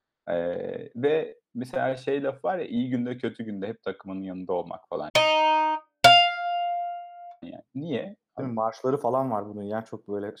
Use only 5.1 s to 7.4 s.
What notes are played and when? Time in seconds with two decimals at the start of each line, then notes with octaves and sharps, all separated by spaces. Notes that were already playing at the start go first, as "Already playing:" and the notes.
5.15 D#4
6.04 F5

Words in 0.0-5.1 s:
e, ve mesela şey laf var ya iyi günde kötü günde hep takımın yanında olmak falan